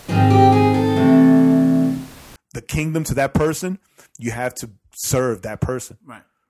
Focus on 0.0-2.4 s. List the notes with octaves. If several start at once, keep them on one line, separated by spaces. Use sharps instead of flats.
G#2 D#3 G#3 C4 D#4 G#4
G4
G#4
A4
C3 E3 A3 D4